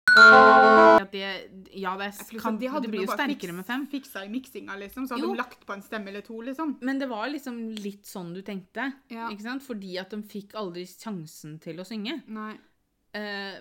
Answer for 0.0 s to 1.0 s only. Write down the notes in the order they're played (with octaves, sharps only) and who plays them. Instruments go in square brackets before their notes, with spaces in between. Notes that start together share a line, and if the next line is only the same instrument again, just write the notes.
[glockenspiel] F#6
[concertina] A3 [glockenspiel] F6
[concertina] C4
A3
A3
E4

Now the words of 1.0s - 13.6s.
at det Ja, det, er- kan, de det blir jo sterkere fiks- med fem. Fiksa i miksinga, liksom. Så hadde Jo. de lagt på en stemme eller to, liksom. Men det var liksom litt sånn du tenkte. Ja. Ikke sant? Fordi at de fikk aldri sjansen til å synge. Nei. Eh,